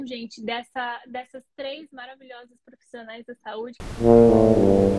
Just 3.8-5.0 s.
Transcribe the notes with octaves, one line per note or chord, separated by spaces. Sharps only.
A#2
A2
G2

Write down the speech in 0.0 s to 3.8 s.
gente? Dessa, dessas três maravilhosas profissionais da saúde